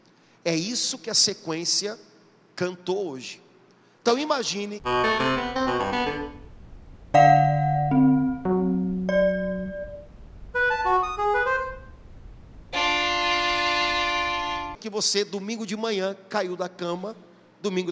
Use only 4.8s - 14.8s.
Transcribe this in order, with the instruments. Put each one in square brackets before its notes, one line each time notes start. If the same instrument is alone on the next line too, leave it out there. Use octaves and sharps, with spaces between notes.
[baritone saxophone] B2
A3
C3
B3
C4
B2
G2
B3
D3
[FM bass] D3 [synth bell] D5 F5 F#5
[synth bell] C4
[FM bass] F#3
[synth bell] D5
[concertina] B4
A5
F#4
D#6
G#4
B4
C5
[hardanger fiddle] D4 F4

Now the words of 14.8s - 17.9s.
que você domingo de manhã caiu da cama, domingo